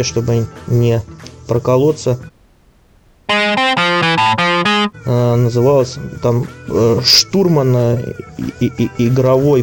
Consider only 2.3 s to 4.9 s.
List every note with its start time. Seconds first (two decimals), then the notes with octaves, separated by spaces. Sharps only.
3.29 G#3
3.57 C4
3.78 F3
4.02 E3
4.18 A2
4.38 F3
4.65 G#3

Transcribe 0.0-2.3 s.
чтобы не проколоться,